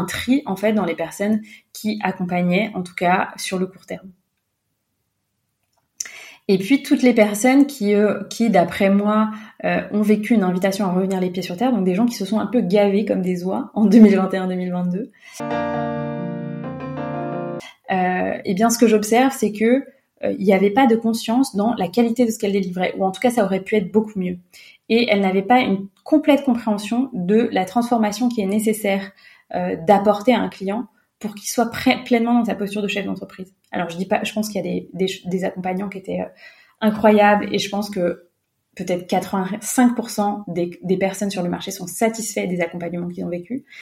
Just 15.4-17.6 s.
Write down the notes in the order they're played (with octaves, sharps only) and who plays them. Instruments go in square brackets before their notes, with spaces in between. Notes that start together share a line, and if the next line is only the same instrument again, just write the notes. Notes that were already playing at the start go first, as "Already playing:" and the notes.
Already playing: [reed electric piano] D3 [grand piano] A#3 D4
[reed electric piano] F2 [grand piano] A#3 D4
[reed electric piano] D3 [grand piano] A#3
[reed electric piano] D3
F3
D3
[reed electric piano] F2 [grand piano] C4
[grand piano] C4
[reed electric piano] D3
[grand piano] A#3 D4
[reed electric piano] D3
[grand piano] F4
D4
[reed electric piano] F3 [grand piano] C4 F4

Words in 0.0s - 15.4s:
tri en fait dans les personnes qui accompagnaient, en tout cas sur le court terme. Et puis toutes les personnes qui, euh, qui d'après moi, euh, ont vécu une invitation à revenir les pieds sur terre, donc des gens qui se sont un peu gavés comme des oies en 2021-2022.